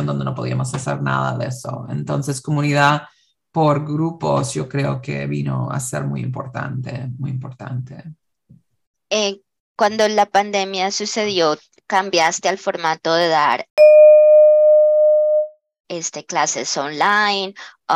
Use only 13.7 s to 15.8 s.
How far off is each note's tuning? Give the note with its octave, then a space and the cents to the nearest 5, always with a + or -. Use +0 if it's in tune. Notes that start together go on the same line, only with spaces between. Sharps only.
D#5 -40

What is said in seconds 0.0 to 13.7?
donde no podíamos hacer nada de eso. Entonces, comunidad por grupos, yo creo que vino a ser muy importante, muy importante. Eh, cuando la pandemia sucedió, cambiaste al formato de dar